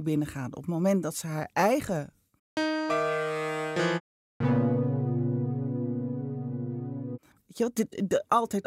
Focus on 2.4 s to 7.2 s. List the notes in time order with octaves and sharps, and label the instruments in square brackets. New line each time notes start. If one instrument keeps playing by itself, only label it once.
[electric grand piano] D#4
[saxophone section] D#3 [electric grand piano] E5 D6
[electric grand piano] E3 F3
[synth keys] A#2 C#3 B3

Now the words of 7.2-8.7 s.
weet je, de, de, altijd